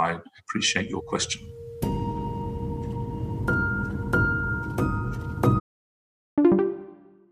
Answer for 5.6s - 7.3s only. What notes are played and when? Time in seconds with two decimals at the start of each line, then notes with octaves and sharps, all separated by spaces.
6.38 D4
6.45 F4
6.52 G3
6.59 G4